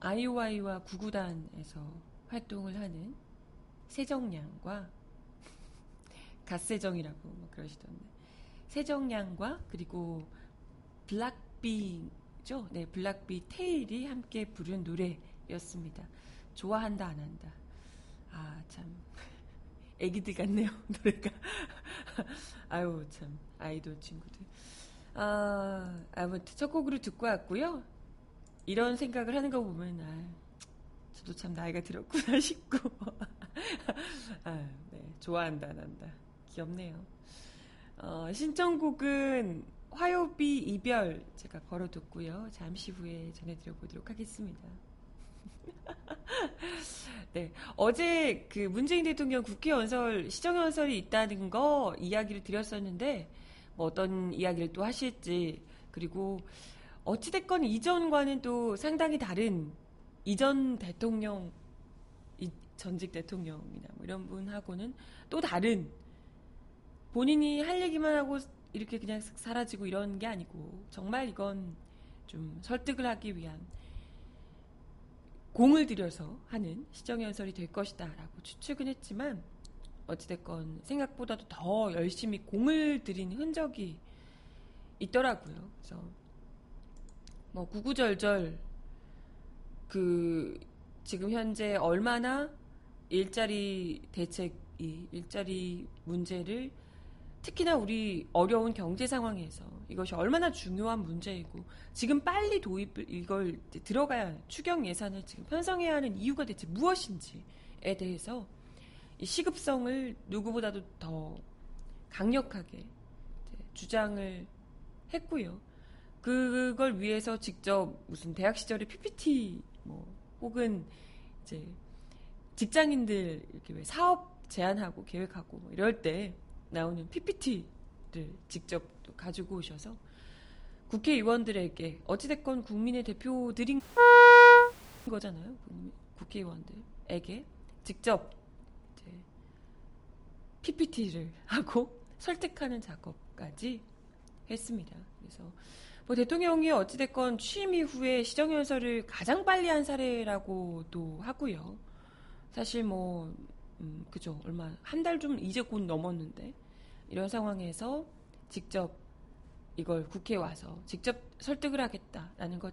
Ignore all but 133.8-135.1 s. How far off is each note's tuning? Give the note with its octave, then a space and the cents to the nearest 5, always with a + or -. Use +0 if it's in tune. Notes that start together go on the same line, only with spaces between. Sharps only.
B4 -45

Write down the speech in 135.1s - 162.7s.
거잖아요. 국회의원들에게 직접 PPT를 하고 설득하는 작업까지 했습니다. 그래서 뭐 대통령이 어찌됐건 취임 이후에 시정연설을 가장 빨리 한 사례라고도 하고요. 사실 뭐, 음, 그죠. 얼마, 한달좀 이제 곧 넘었는데, 이런 상황에서 직접 이걸 국회에 와서 직접 설득을 하겠다라는 것